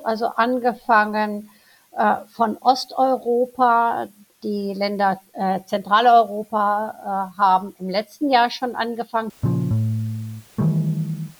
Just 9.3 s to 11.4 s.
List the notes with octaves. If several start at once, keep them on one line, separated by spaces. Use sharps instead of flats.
A#2 C#3 F3
A2
D#3 E3 G3 A3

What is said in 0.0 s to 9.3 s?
Also angefangen äh, von Osteuropa, die Länder äh, Zentraleuropa äh, haben im letzten Jahr schon angefangen.